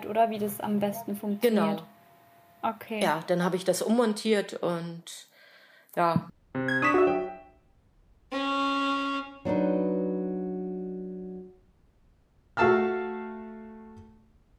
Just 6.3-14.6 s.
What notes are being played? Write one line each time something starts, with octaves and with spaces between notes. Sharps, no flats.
C3
G#6
D4 C#6 D#6 B6 E7
D4 F#4 E5
F#3 G5
C#4
F#3 D4 D#4 B4
A3 F#4 F5 A5 E6 F6